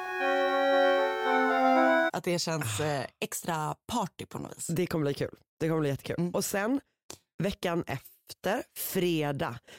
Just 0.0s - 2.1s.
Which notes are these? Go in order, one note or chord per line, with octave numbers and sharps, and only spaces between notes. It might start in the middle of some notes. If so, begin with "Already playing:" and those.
Already playing: F#4 G#5
C#4 G5
C#4
F#4
A4
C4 F#5
C4 F5
F5
E4 F#5